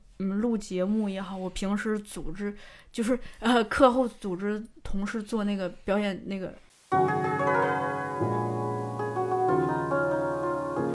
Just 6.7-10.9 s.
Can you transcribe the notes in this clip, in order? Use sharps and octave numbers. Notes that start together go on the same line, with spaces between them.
G#1 F#2 C#3 F#3 C#4 F#4
G#4
G#4
C#5
B4
A#4
B4
A#1 A#2 G#3
G#4
F#4
F#4
D#2 C#3 F3 F4
D#4
C#4
D#4
F4
C#3 F3 A#3 G#4